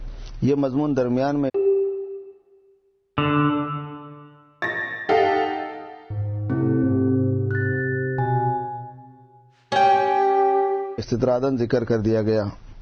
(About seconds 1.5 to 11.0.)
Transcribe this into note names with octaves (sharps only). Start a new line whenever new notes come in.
G4
D3
A6 A#6
D#4 G4 A4 F5 F#5
G#2
A2 C3 C4 A4
G#2 C3
F#6 A6
B2 G#5
C#4 G4 G5